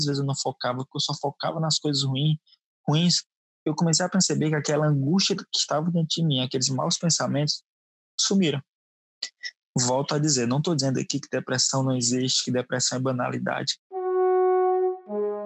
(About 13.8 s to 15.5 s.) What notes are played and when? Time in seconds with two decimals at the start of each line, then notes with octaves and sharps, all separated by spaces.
13.93 F#4
15.09 G#3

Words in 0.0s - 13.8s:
vezes eu não focava porque eu só focava nas coisas ruins ruins. Eu comecei a perceber que aquela angústia que estava dentro de mim aqueles maus pensamentos sumiram volto a dizer não estou dizendo aqui que depressão não existe que depressão é banalidade